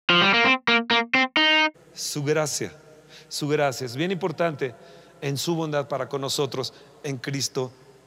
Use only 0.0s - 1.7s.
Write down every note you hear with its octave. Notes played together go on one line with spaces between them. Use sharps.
F3
G3
A#3
C4
A#3
A#3
C4
D#4